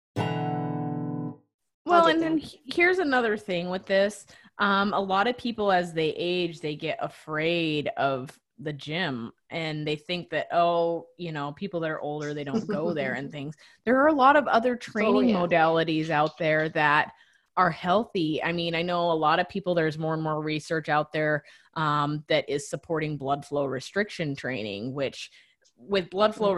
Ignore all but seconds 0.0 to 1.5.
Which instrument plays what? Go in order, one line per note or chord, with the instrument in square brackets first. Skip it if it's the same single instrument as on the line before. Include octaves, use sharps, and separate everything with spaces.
[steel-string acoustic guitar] B2 D3 E3 F#5 A#5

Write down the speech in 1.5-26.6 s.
well and then here's another thing with this. Um a lot of people as they age they get afraid of the gym and they think that oh you know people that are older they don't go there and things. There are a lot of other training oh, yeah. modalities out there that are healthy. I mean, I know a lot of people, there's more and more research out there um, that is supporting blood flow restriction training, which with blood flow mm-hmm.